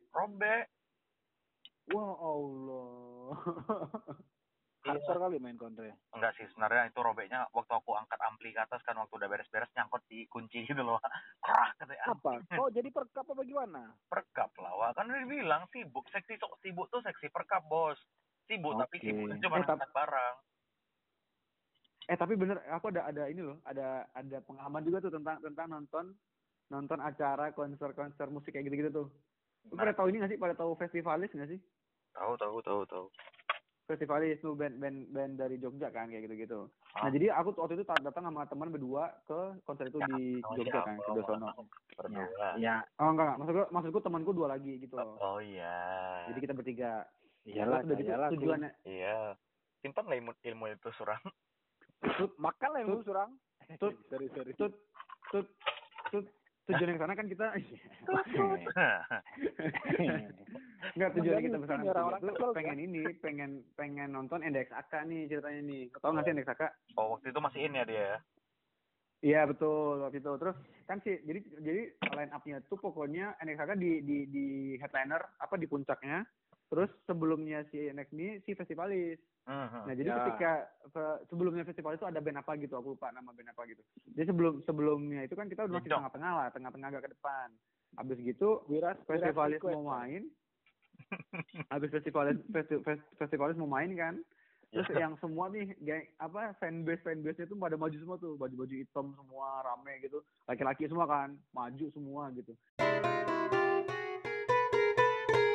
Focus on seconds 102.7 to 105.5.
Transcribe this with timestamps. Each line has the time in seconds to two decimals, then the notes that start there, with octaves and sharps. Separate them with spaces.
102.79 C3 F3 G#3 D4 E4
103.04 D#4 F4
103.28 E4 F#4
103.52 F4 G4
103.88 F#4 G#4
104.25 G#4 A#4
104.49 A4 B4
104.73 G#4 A#4
104.97 A4 B4
105.29 A4
105.33 G#4 A#4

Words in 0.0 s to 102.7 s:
robek Wah, Allah. Iya. Hardcore kali main kontre. enggak sih sebenarnya itu robeknya waktu aku angkat ampli ke atas kan waktu udah beres-beres nyangkut di kunci gitu loh Krah, katanya Apa? Kok jadi perkap apa gimana? perkap lah wah kan udah bilang sibuk seksi sok sibuk tuh seksi perkap bos sibuk tapi Oke. sibuk cuma Eh, tapi- angkat barang Eh tapi bener, aku ada ada ini loh, ada ada pengalaman juga tuh tentang tentang nonton nonton acara konser-konser musik kayak gitu-gitu tuh. Lu Nah. pada tahu ini nggak sih? Pada tahu festivalis nggak sih? tahu tahu tahu tahu Festivalis tuh band band band dari Jogja kan kayak gitu-gitu. Ah. Nah jadi aku waktu itu ta- datang sama teman berdua ke konser itu di Sama Jogja kan, ke Dosono. berdua Ya, Oh enggak enggak, maksudku maksudku temanku dua lagi gitu loh. oh iya Jadi kita bertiga. iyalah, udah gitu iyalah. tujuannya iya simpan lah ilmu, ilmu itu surang Makan lah Tut. yang surang. Tut. sorry sorry. tut tut tut tujuan yang sana kan kita Enggak tujuan kita ini orang-orang itu pengen ini, pengen pengen nonton NDXAK nih ceritanya nih. Tahu nggak sih NDXAK? oh waktu itu masih in ya dia ya Iya betul waktu itu. Terus kan sih jadi jadi line up-nya tuh pokoknya NDXAK di di di headliner apa di puncaknya. Terus sebelumnya si NX ini si festivalis. Mhm. Nah jadi Ya. ketika sebelumnya festival itu ada band apa gitu, aku lupa nama band apa gitu. Jadi sebelum sebelumnya itu kan kita udah masih tengah-tengah lah, tengah-tengah agak ke depan. Habis gitu Wiras festivalis Wiras mau main, habis festivalis festi- fes- festivalis mau main kan, terus Ya. yang semua nih geng apa fanbase fanbase tuh pada maju semua tuh, baju-baju hitam semua rame gitu, laki-laki semua kan, maju semua gitu.